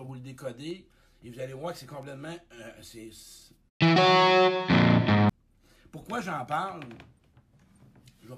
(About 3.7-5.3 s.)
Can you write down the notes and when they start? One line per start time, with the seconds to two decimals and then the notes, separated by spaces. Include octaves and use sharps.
3.82 E3
3.96 F#4 C#5
4.70 F2 A#2
5.08 G#2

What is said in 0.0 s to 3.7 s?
vais vous le décoder. Et vous allez voir que c'est complètement. Euh,